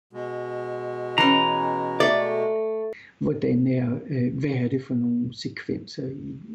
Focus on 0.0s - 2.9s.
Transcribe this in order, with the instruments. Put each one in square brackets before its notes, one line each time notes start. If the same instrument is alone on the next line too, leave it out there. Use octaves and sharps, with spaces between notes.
[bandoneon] B2 G#3
[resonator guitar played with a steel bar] E3 C#4 [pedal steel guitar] A#5
[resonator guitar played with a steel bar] A3 [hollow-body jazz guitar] D5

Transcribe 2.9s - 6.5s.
hvordan er, øh, hvad er det for nogle sekvenser i,